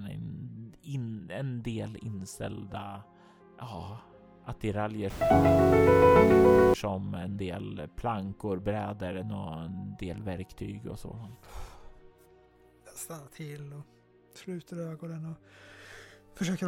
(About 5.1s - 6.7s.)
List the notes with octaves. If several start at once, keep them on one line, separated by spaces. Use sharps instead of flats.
E5
F#2 C#3 E3 C#4 F#5
E5
F#4
A4
B4
B4
F#2 F#3 A3 C#4 A4
F#4
B4
F#4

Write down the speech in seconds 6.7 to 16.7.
som en del plankor, brädor och en del verktyg och sådant. Jag stannar till och sluter ögonen och försöker